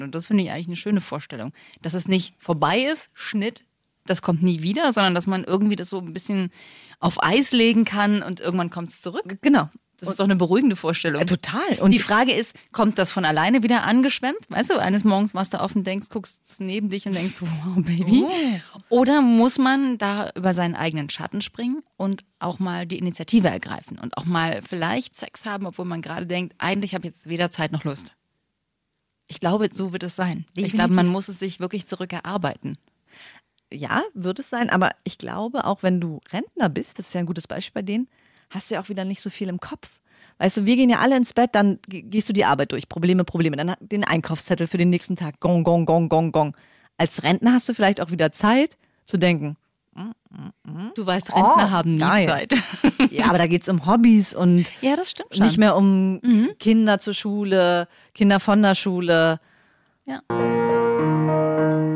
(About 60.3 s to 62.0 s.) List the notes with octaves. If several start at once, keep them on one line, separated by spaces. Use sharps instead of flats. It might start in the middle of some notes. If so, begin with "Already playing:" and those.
Already playing: A#2 F3
A#3
A#3
D#3
D#4
D#3